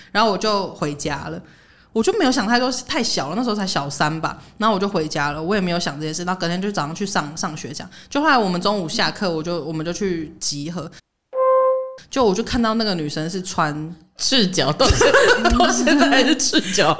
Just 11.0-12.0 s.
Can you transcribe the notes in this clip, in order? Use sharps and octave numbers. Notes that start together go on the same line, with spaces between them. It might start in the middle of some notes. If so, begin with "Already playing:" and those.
C5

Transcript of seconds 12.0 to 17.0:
就我就看到那个女生是穿赤脚，到现到现在还是赤脚。